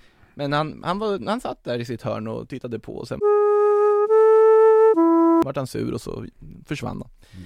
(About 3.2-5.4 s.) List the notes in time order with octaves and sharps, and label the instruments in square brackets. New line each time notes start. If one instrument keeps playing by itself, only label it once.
[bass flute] G#4
A4
E4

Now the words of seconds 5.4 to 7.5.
vart han sur och så försvann han.